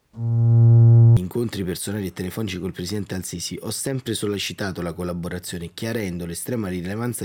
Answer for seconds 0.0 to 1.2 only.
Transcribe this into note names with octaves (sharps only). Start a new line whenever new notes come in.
A#2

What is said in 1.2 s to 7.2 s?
incontri personali e telefonici col presidente Al-Sisi ho sempre sollecitato la collaborazione chiarendo l'estrema rilevanza